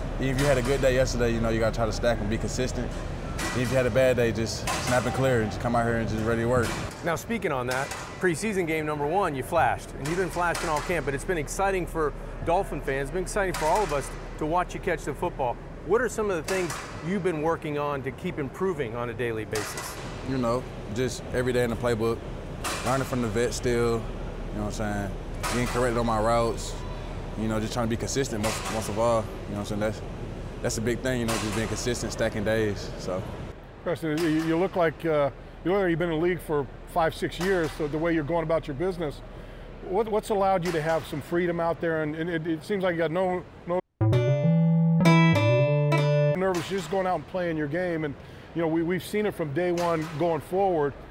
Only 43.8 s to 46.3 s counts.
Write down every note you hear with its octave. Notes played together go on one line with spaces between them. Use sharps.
A2
B2 D4
C#3
E3
F#3
E3 E4
G#2 D4
A2
B2
C#3
D3
E4
D4